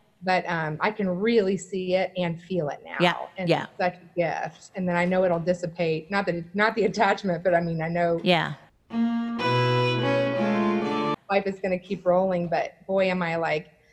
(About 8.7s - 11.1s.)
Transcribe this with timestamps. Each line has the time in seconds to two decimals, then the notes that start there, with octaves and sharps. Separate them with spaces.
8.90 A#3
9.38 B2 E4 B4
9.98 A3 C#4
10.36 G#3 A3 F4
10.83 D3 D5